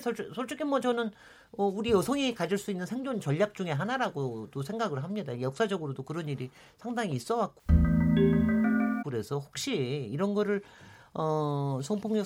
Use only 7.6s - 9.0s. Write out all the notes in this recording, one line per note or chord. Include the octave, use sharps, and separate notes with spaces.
E2 A3
A3
A3
G4
A3
A3
C4
C4